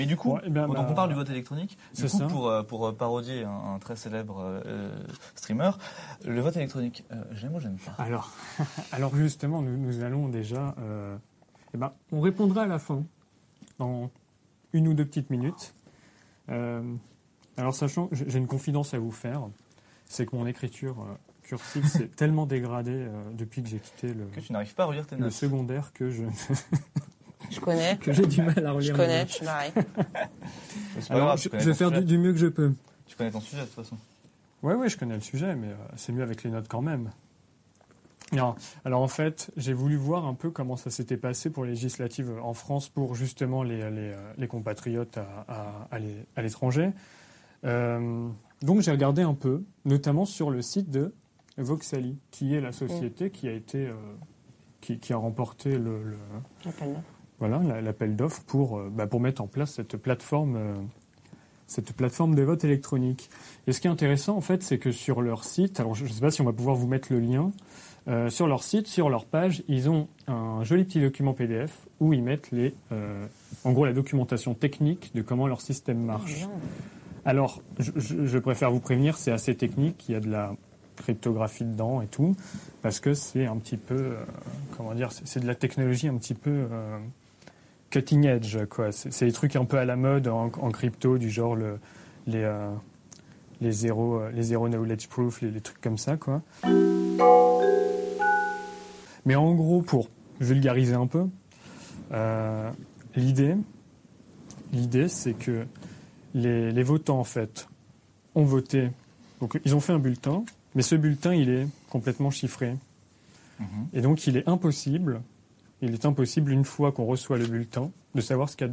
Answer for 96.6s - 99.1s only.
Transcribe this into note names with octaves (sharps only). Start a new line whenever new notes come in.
F#3 B3 E4 G4
B4 C#5 F#5 G#5 C6 D6
G4 G#4
G#5 F#6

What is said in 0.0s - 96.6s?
Mais du coup, Ouais, eh ben, donc bah, on parle du vote électronique. Du c'est coup, ça. pour, euh, pour euh, parodier un, un très célèbre euh, streamer, le vote électronique, euh, j'aime ou j'aime pas? Alors, alors justement, nous, nous allons déjà. Euh, eh ben, on répondra à la fin, dans une ou deux petites minutes. Alors, sachant, que j'ai une confidence à vous faire, c'est que mon écriture cursive s'est tellement dégradée euh, depuis que j'ai quitté le, Que tu n'arrives pas à relire tes le notes. secondaire que je Je connais. que j'ai du mal à relire. Je connais, je suis pareil. C'est pas Alors, grave, je, vais faire du, mieux que je peux. Tu connais ton sujet, de toute façon. Ouais, ouais, je connais le sujet, mais euh, c'est mieux avec les notes quand même. Non. Alors en fait, j'ai voulu voir un peu comment ça s'était passé pour les législatives en France pour justement les, les, euh, les compatriotes à, à, à l'é- à l'étranger. Euh, donc j'ai regardé un peu, notamment sur le site de Voxali, qui est la société qui a été euh, qui, qui a remporté le, le- Appelle-le. voilà la- l'appel d'offres pour euh, bah, pour mettre en place cette plateforme euh, cette plateforme de vote électronique. Et ce qui est intéressant en fait, c'est que sur leur site, alors je ne sais pas si on va pouvoir vous mettre le lien, euh, sur leur site, sur leur page, ils ont un joli petit document PDF où ils mettent les, en gros la documentation technique de comment leur système marche. Alors, je préfère vous prévenir, c'est assez technique, il y a de la cryptographie dedans et tout, parce que c'est un petit peu, euh, comment dire, c'est de la technologie un petit peu euh, cutting edge, quoi. C'est des trucs un peu à la mode en, crypto, du genre le, les euh, les zéro euh, les zéro knowledge proof, les, les trucs comme ça, quoi.